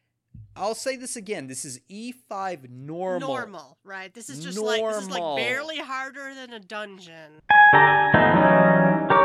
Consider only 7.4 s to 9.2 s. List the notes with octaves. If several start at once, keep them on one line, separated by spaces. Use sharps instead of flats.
G#5
D3 G4 A4 A#5
G#5
D3 F3 A3 B3 D#4
E3 F#3 G3 C#4 D#4
G4 A#4 C#5 D6